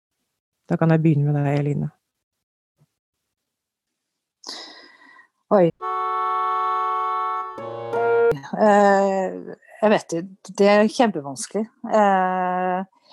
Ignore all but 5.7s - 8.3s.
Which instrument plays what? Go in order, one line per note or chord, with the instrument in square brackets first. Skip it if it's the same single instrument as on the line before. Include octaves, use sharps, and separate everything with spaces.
[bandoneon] F#4 A4
[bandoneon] A#2 [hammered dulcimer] C#5
[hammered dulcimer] A#4 F5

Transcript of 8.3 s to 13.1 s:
Eh, jeg vet det. Det er kjempevanskelig. Eh,